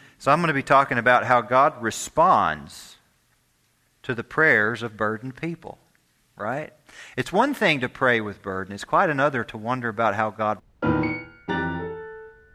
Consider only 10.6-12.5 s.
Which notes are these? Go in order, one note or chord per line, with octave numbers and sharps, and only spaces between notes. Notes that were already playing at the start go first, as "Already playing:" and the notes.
E2 A#2 D#3 D#4 B4 F6
C#7
F2 E3 G4 A#5 F#6 A6
A4